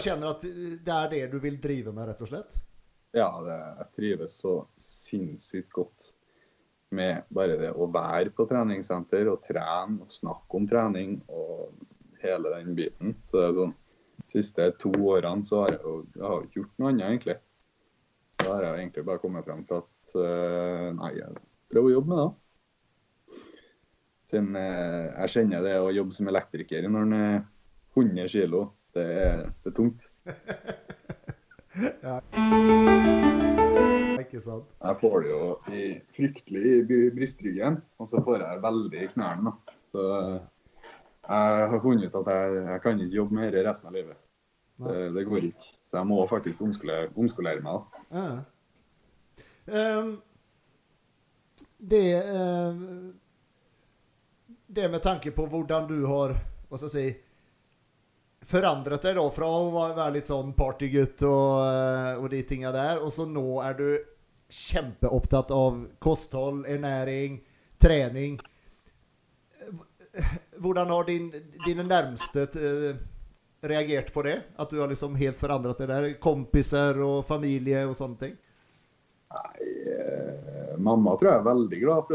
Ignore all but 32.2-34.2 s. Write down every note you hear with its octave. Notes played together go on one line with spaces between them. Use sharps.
A3
A4
A4
G4
E4
D4
E4
A4
B3 B4